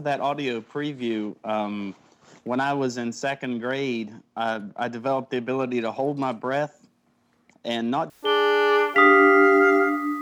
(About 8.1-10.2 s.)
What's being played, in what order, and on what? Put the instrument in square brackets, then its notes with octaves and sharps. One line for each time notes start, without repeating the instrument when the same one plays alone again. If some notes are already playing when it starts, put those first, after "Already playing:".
[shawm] D4 [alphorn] G#4 [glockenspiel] G7
[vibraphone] D4 [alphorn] G4 [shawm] F5 [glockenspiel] D#6 B6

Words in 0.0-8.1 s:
that audio preview. Um, when I was in second grade, I, I developed the ability to hold my breath and not